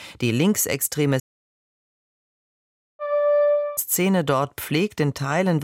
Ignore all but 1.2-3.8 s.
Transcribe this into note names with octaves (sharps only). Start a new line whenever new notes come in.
D5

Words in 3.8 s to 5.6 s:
Szene dort pflegt in Teilen